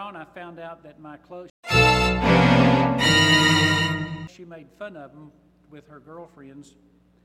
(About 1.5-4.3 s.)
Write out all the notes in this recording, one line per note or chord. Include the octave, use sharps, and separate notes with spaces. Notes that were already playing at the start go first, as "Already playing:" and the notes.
B1 A4 F5 A5 E6
C3 F3 A#3 B3 C#4 D4
G1 D#3 E3 B5 F6 A#6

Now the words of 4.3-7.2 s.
she made fun of them with her girlfriends.